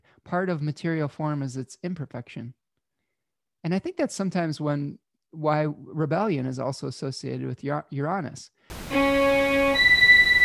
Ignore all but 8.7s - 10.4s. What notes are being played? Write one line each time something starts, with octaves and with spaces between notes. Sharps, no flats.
C#4
B6